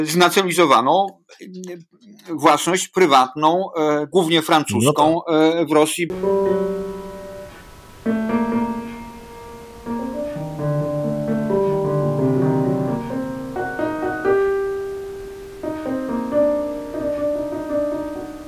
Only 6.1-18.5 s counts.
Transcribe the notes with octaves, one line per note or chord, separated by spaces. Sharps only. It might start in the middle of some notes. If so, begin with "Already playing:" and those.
Already playing: F#3
G3
F#3
A3
A#3
A#3
A#3
C4
D4
D#3
D3
D3
A3
A3
G3
D#3
D3
A#2
C3
F#3
D#3
F#3
A#3
C4
F#4
D#4
F#4
G4
D#4
C4
A#3
D4
D#4
D4
D4
D#4
D#4
D4
D#4
F#4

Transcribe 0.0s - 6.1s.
znacjonalizowano własność prywatną, e, głównie francuską, no tak. w Rosji